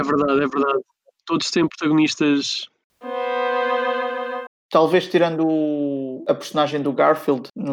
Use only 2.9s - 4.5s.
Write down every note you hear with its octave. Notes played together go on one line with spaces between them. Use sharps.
B3 C5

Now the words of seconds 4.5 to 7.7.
Talvez tirando o- a personagem do Garfield no